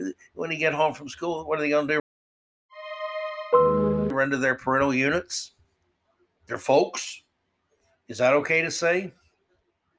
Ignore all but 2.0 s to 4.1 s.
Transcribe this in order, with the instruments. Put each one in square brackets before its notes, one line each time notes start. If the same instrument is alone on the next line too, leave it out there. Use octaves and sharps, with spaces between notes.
[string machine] D#5 C6
[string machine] D#2 G#3 [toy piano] B4 C6 E6